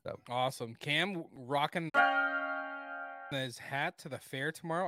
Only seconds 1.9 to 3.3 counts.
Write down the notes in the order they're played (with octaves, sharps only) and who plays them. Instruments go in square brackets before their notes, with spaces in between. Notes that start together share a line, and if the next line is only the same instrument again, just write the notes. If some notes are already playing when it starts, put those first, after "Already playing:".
[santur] C#4 D#5 F5 G5